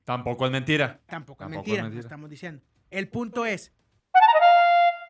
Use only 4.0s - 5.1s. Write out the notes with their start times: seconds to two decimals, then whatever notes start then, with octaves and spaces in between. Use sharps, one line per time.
4.15 F#5
4.21 A5
4.28 A#5
4.34 D#5
4.41 F5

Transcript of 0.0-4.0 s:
Tampoco es mentira. Tampoco, es Tampoco es mentira, mentira. estamos diciendo. El punto es,